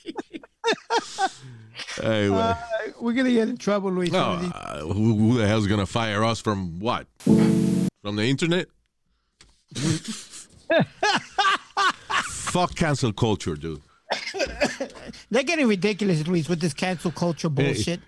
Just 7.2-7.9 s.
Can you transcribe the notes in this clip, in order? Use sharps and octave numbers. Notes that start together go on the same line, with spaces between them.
F#2 C#3 E3 A3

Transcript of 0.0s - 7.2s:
Güey. Uh, we're gonna get in trouble, Luis. No, uh, who, who the hell's gonna fire us from what?